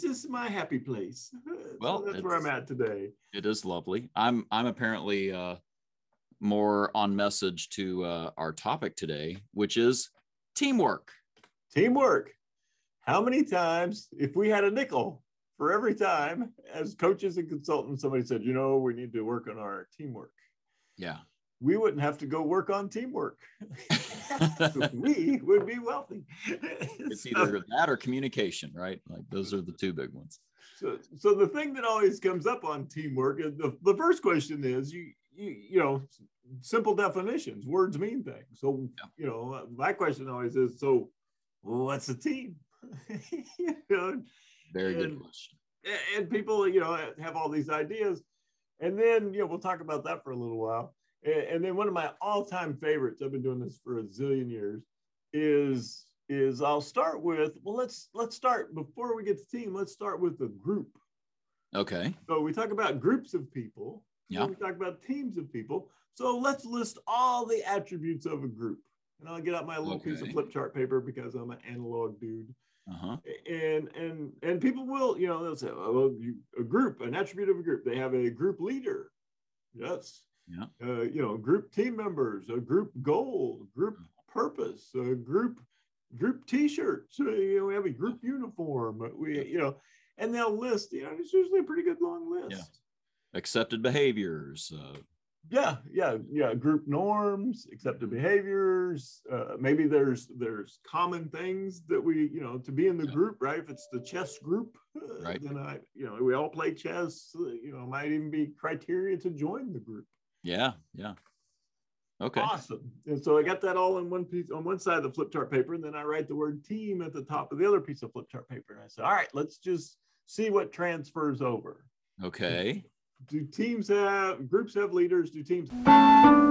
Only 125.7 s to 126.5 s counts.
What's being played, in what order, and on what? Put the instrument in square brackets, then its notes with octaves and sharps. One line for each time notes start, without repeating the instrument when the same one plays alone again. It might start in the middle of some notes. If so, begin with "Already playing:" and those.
Already playing: [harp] B3
[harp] A3 C#4 [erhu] A5
[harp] B3 D4